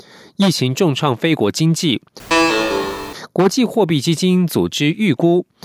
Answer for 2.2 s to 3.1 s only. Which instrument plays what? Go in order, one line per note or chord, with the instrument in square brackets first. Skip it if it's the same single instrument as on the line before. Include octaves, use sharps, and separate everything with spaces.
[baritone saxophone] E3
A2
G2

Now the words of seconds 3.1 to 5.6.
国际货币基金组织预估，